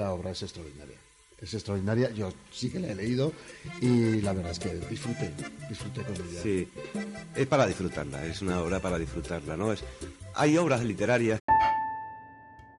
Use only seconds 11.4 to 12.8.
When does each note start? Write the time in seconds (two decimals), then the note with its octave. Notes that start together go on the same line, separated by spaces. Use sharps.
11.48 A5